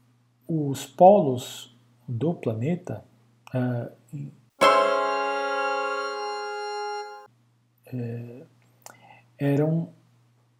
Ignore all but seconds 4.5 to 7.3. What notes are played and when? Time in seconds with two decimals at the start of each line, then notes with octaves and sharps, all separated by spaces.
4.61 C#4 G#4 C5 C#5 E5 C6 F6